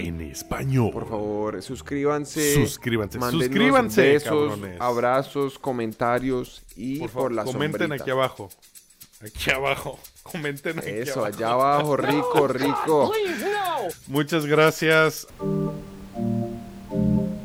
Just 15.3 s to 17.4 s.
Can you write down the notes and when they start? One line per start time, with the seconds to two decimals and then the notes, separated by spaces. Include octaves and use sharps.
15.40 D#3 G3 D4 G4
16.15 A#2 G3 A#3
16.90 D2 C3 F3 G#3 D4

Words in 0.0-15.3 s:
En español. Por favor, suscríbanse. Suscríbanse. Suscríbanse, besos, cabrones. abrazos, comentarios y Por por, favor, la comenten sombrita. aquí abajo. Aquí abajo. Comenten aquí Eso, abajo. allá abajo, rico, rico. Muchas gracias.